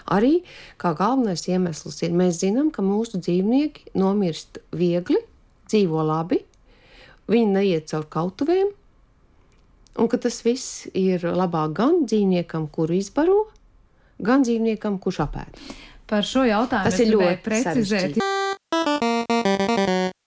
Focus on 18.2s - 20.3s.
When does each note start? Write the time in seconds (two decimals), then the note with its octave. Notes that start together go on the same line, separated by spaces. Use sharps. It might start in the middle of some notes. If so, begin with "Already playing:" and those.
Already playing: G4
18.72 E4
18.86 D4
19.02 A#3
19.30 A#3
19.45 G3
19.59 G3
19.68 A#3
19.78 G3
19.88 F#3